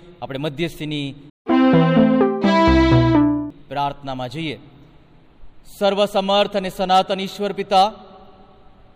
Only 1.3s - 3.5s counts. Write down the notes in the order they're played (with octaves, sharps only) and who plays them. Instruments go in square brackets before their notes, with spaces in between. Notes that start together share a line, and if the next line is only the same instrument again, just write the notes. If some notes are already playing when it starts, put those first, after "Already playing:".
[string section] C4 [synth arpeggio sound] E4
[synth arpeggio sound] E3
A3
G4
[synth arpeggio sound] G3 [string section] E4
[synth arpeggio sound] C2
B2
D4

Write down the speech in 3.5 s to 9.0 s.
પ્રાર્થનામાં જઈએ. સર્વસમર્થ અને સનાતન ઈશ્વર પિતા,